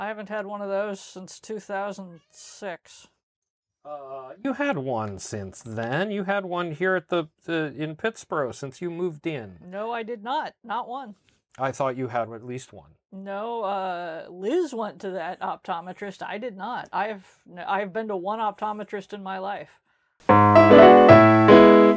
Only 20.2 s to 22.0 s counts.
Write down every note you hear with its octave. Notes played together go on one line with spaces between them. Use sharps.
G#2
E4 E5
G#3 B3 D4
E5
F#4 F#5
A2 E4 E5
G#3 B3 E4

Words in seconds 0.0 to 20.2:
I haven't had one of those since 2006. Uh, you had one since then. You had one here at the, the in Pittsburgh since you moved in. No, I did not. Not one. I thought you had at least one. No, uh, Liz went to that optometrist. I did not. I've I've been to one optometrist in my life.